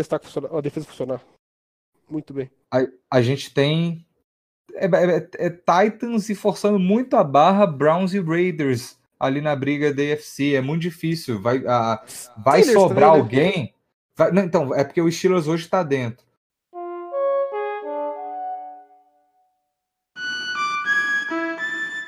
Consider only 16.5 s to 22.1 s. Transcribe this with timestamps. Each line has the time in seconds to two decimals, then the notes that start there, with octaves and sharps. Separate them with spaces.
16.75 F4
17.12 C#5
17.52 G#4
17.84 D4
18.16 F#5
20.19 F#6
20.57 D6
20.86 G#6
21.31 E4
21.60 A6